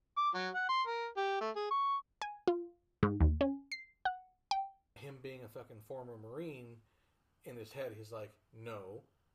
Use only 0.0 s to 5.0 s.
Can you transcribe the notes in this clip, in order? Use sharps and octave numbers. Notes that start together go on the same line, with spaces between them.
D6
F#3
F#5
C6
A#4
G4
A3
G#4
C#6
G#5
F4
G#2
D#2
C#4
C7
F#5
G5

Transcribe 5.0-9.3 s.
him being a fucking former Marine, in his head, he's like, no,